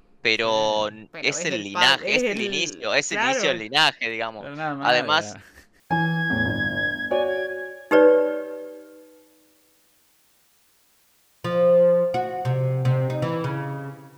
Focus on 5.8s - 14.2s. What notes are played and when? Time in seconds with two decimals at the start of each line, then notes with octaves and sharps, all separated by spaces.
5.90 E3 G#5 G#6
6.30 E2 A2
6.45 G1
7.11 F#4 C#5 D5 G#5
7.27 G#6
7.91 D#4 G4 B4 C#5 D5
11.44 F3
12.14 F#4
12.45 C3
12.85 C3
13.10 D#4
13.22 E3
13.44 C#3